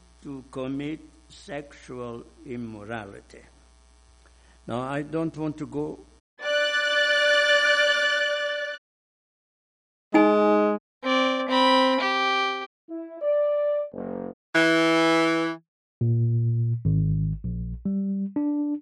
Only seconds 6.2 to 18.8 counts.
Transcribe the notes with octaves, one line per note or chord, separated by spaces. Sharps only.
D5 F#6 A6
G#3 D#4 G#5
C4 D5
C4 B5
G4
E4
D5
F#1
E3
A#2
G#1
A#1
G3
D4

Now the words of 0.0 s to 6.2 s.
to commit sexual immorality. Now, I don't want to go